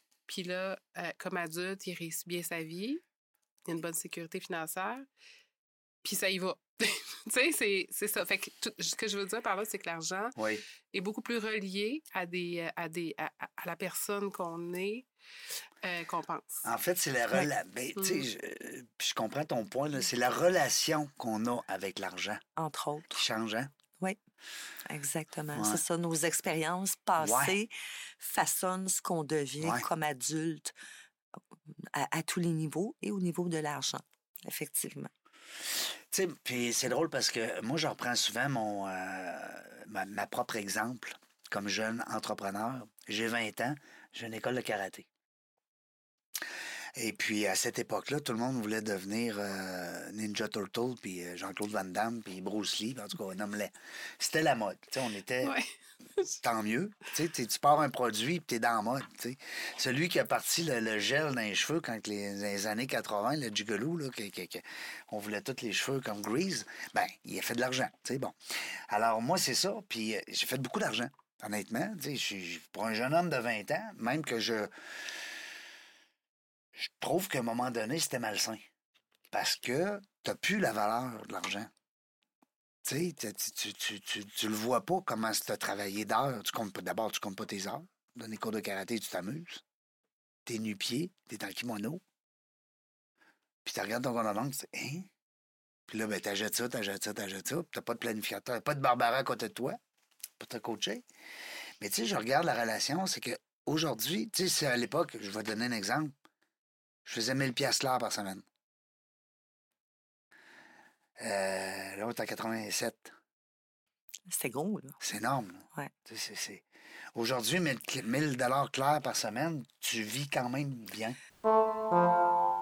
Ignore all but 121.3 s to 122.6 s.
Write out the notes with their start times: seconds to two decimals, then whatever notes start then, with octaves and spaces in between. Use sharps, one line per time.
121.44 A3 C6
121.68 C6
121.85 A5
121.92 F3 B5
122.04 A5
122.16 A5
122.27 A5
122.39 G5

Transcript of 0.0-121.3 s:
Puis là, euh, comme adulte, il réussit bien sa vie. Il a une bonne sécurité financière. Puis ça y va. tu sais, c'est- ça. Fait que tout- ce que je veux dire par là, c'est que l'argent Oui. est beaucoup plus relié à, des, euh, à, des, à- à la personne qu'on est euh, qu'on pense. En fait, c'est la Ouais. rela- ben, tu sais, Mm. je, comprends ton point, là. c'est la relation qu'on a avec l'argent entre autres. qui change, hein? Exactement. Ouais. C'est ça, nos expériences passées façonnent ce qu'on devient Ouais. comme adulte à, à tous les niveaux et au niveau de l'argent, effectivement. Tu sais, puis c'est drôle parce que moi, je reprends souvent mon, euh, ma, ma propre exemple comme jeune entrepreneur. J'ai 20 ans, j'ai une école de karaté. Et puis, à cette époque-là, tout le monde voulait devenir euh, Ninja Turtle, puis euh, Jean-Claude Van Damme, puis Bruce Lee, en tout cas, nomme-les. C'était la mode. Tu sais, on était Ouais. tant mieux. Tu sais, t'es- tu pars un produit puis t'es dans la mode. tu sais. Celui qui a parti le, le gel dans les cheveux quand les, dans les années 80, le gigolo, là, que, que- que- on voulait tous les cheveux comme Grease, ben, il a fait de l'argent. tu sais, Bon. Alors, moi, c'est ça. Puis euh, j'ai fait beaucoup d'argent, honnêtement. Pour un jeune homme de 20 ans, même que je. Je trouve qu'à un moment donné, c'était malsain. Parce que t'as plus la valeur de l'argent. Tu sais, tu, tu, tu, tu, le vois pas comment tu as travaillé d'heures. D'abord, tu comptes pas tes heures. Dans les cours de karaté, tu t'amuses. T'es nu-pied, t'es en kimono. Puis tu regardes ton compte en banque, tu dis, hein? Puis là, ben, t'achètes ça, t'achètes ça, t'achètes ça. T'as pas de planificateur, pas de Barbara à côté de toi pour te coacher. Mais tu sais, je regarde la relation, c'est que aujourd'hui, tu sais, à l'époque, je vais te donner un exemple. Je faisais 1000 piastres l'heure par semaine. Euh, là, on est en 87. C'était gros, là. C'est énorme. là. Ouais. C'est- c'est- Aujourd'hui, 1000 dollars clairs par semaine, tu vis quand même bien.